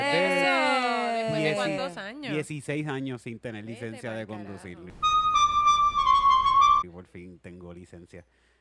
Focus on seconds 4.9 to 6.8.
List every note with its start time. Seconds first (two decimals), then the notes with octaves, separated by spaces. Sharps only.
5.03 D#6
5.34 D6
5.66 D6
5.97 C#6
6.05 C6
6.13 C#6
6.29 C6
6.45 C#6
6.60 D6